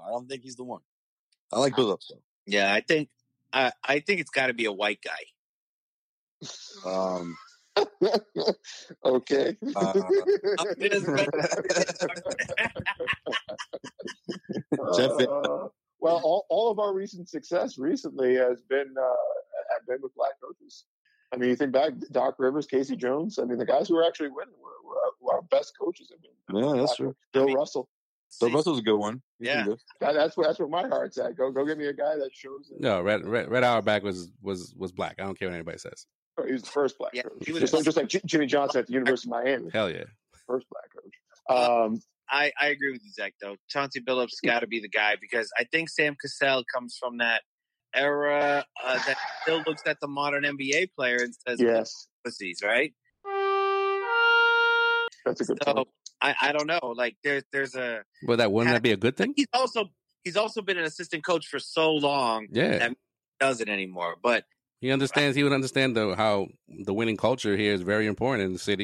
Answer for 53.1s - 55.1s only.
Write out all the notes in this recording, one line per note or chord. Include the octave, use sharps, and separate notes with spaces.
G4
A#4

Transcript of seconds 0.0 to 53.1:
I don't think he's the one. I like Billups though. Yeah, I think I I think it's got to be a white guy. Um, okay. uh, Uh, well, all, all of our recent success recently has been uh, have been with black coaches. I mean, you think back, Doc Rivers, K.C. Jones. I mean, the guys who are actually winning were, were, our, were our best coaches. have been yeah, that's black true. Bill I mean- Russell. So Russell's a good one. He's Yeah. good. That, that's where that's where my heart's at. Go go get me a guy that shows. That, No, Red Red, Red Auerbach was was was black. I don't care what anybody says. oh, he was the first black Yeah, coach. he was- just, like, just like J- Jimmy Johnson at the University of Miami, Hell yeah. first black coach. Um, I, I agree with you, Zach. Though Chauncey Billups got to be the guy because I think Sam Cassell comes from that era uh, that still looks at the modern NBA player and says yes, pussies, right?